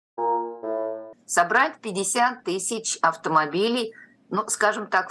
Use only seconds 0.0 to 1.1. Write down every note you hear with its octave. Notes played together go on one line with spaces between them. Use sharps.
A#2
A2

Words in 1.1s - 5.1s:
собрать 50 тысяч автомобилей, ну, скажем так,